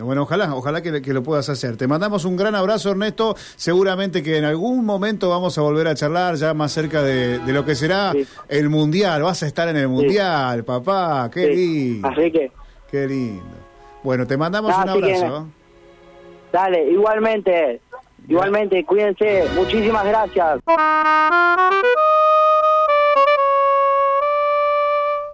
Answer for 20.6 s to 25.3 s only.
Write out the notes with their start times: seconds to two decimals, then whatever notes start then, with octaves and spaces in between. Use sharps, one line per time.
20.68 E4
20.77 D#4
21.03 D#4
21.31 F4
21.57 F#4
21.70 G4
21.83 B4
21.96 D#5
22.62 D#5
22.88 D5
23.16 C#5
23.27 D5
23.37 C#5
24.21 D5